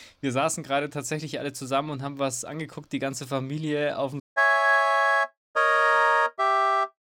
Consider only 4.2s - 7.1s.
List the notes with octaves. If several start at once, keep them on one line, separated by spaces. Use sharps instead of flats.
C#5 E5 G#5
A#4 C#5 D#5 A#5
G4 E5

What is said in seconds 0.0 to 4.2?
wir saßen gerade tatsächlich alle zusammen und haben was angeguckt, die ganze Familie auf dem